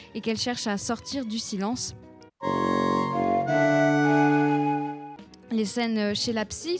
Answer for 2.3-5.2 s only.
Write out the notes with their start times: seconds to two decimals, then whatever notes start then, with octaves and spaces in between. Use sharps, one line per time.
2.43 F#1 C#5 A#5 C6
3.13 F#1 F5
3.48 D3 D4 E5 F#5
4.04 G#5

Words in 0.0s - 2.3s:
et qu'elle cherche à sortir du silence.